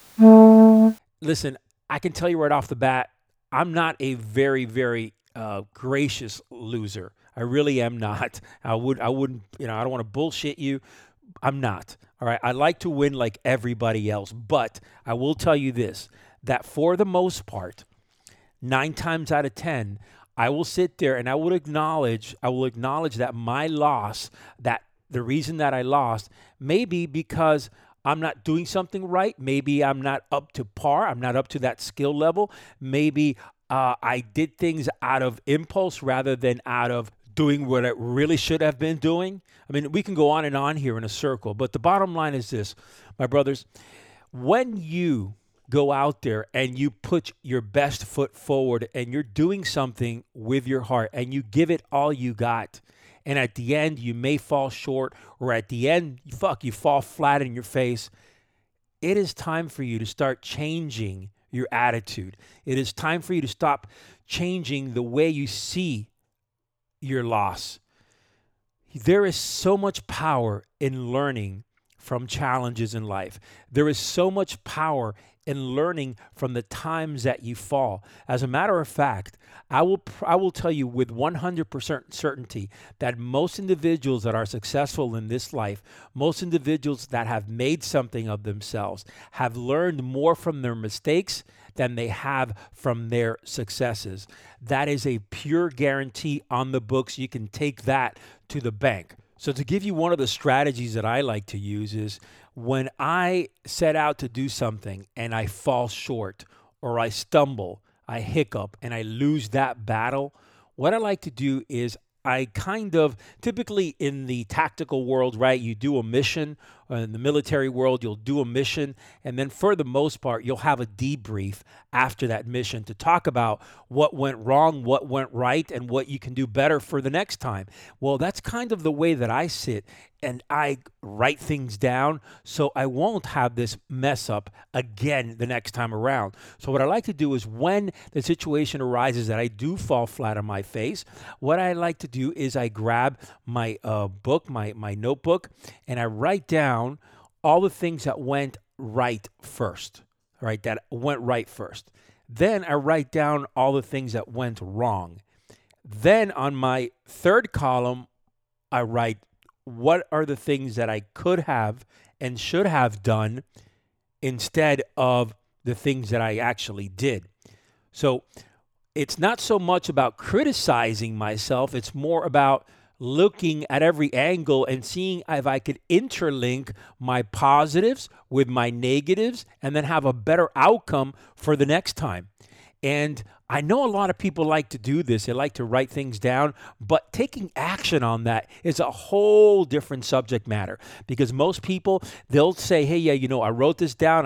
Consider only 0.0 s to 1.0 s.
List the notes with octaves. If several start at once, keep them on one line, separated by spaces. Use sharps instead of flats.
A3